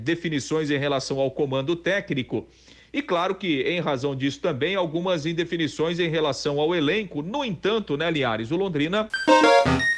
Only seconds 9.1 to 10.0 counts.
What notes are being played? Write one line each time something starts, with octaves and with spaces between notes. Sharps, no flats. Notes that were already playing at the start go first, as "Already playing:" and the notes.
G6
D#4 C5
A#4 C#5 F5
E2 C3
A#6